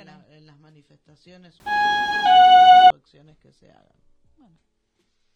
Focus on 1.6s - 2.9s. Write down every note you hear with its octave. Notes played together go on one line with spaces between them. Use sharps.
G#5
F#5